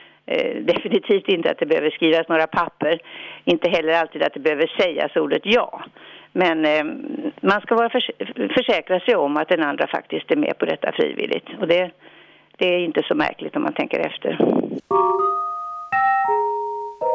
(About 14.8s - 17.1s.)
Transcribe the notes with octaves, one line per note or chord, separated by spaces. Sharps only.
F#4 G4 F5 A#5 C#6 D6
F5 D#6
G5 E6 A#6 E7
G#4 A#5
B4 C5 D#5 A#5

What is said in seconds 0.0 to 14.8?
eh, definitivt inte att det behöver skrivas några papper. Inte heller alltid att det behöver sägas ordet ja. Men eh, man ska vara förs försäkra sig om att den andra faktiskt är med på detta frivilligt. Och det, det är inte så märkligt om man tänker efter.